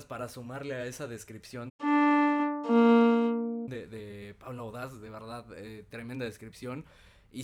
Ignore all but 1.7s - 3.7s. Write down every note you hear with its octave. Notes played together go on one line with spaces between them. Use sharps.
D4
A#3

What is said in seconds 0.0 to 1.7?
para sumarle a esa descripción